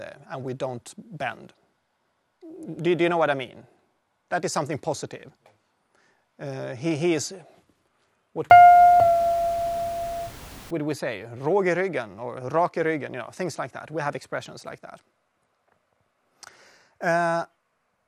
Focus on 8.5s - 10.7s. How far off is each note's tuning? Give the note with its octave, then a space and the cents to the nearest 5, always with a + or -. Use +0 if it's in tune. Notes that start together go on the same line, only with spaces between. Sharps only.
F5 +20
F5 -40